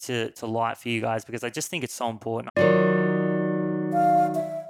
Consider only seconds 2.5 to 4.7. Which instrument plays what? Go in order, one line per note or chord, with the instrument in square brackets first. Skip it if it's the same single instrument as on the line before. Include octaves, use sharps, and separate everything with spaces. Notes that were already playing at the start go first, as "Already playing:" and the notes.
[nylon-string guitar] D#3 F#3 F4 [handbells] D5
[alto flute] F5
E5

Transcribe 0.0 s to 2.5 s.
to, to light for you guys because I just think it's so important.